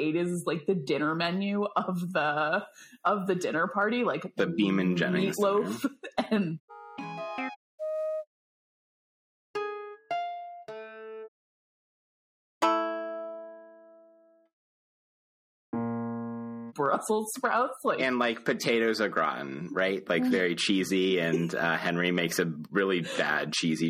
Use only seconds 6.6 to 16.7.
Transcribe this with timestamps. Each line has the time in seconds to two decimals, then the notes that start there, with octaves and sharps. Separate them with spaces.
6.69 G#4 A#4
6.99 E3 G#3 C#4 G#5 B5 C6
7.18 F4 G#4 D#5 E5
7.38 C4 F#5
7.80 D#5
9.55 G#4
10.11 F5
10.68 A3
12.62 A3 E4
15.73 A#2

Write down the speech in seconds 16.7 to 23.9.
Brussels sprouts. Like and like potatoes au gratin, right? Like very cheesy, and uh, Henry makes a really bad cheesy